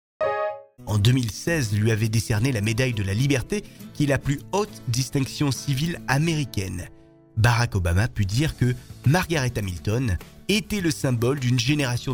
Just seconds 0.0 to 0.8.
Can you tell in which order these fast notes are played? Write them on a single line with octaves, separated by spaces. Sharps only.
D#5 C#5 G#4